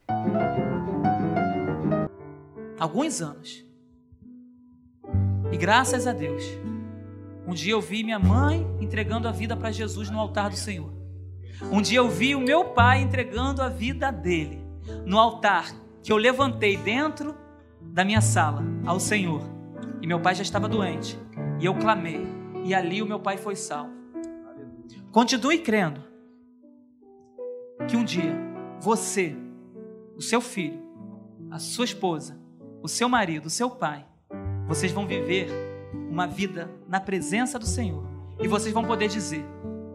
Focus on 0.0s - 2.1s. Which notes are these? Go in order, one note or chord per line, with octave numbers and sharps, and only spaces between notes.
A2 F#5
F3 G#3
E5
C#2 F5
C3 F3 G#3
F2
G3
D3
G#2 F#5
E3 G#3
F#2 F5
D3 F#3
D#2
D#3 G#3
D#5